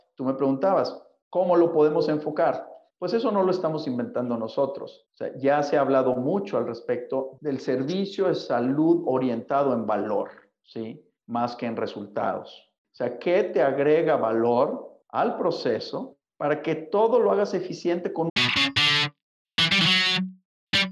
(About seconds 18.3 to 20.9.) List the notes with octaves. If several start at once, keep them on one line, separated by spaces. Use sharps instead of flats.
B2
C#3
D3
E3
G3
E3
F#3
G3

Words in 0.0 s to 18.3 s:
tú me preguntabas, ¿cómo lo podemos enfocar? Pues eso no lo estamos inventando nosotros. O sea, ya se ha hablado mucho al respecto del servicio de salud orientado en valor, ¿sí? Más que en resultados. O sea, ¿qué te agrega valor al proceso para que todo lo hagas eficiente con